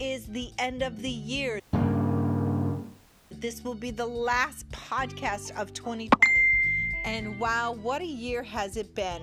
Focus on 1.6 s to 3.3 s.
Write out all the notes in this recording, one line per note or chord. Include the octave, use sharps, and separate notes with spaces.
G2 C#3 A#3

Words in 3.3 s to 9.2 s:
This will be the last podcast of 2020. And wow, what a year has it been,